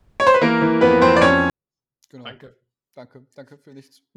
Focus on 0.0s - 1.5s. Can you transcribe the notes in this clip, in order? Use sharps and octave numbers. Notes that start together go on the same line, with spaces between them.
C#5
C5
B4
E3 A#3 A#4
E3
F2 B3 B4
F2 C4 C5
D5
F2 C#4 C#5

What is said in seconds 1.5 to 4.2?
Genau. Danke. Danke, danke für nichts.